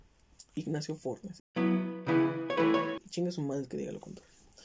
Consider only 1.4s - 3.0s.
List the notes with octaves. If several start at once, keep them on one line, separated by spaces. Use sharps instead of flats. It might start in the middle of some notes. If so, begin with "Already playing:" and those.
F#3 B3 E4
C#3 E3 B3 E4
C#5
E3 A3 E4 B4
C#5